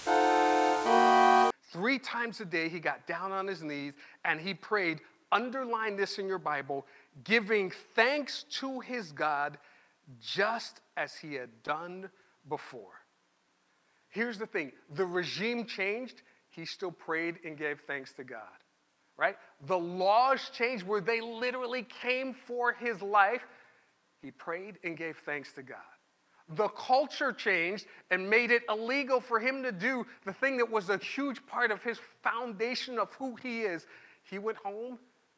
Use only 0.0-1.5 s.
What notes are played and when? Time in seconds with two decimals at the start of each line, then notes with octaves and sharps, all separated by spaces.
0.07 D#4 F4 A4 C5 F5 F#5
0.85 A#3 F#4 D#5 G5 B5